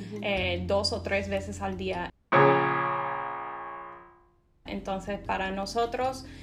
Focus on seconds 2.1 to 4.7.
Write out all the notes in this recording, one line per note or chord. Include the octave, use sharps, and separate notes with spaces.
A#1 A#2 C#3 C#5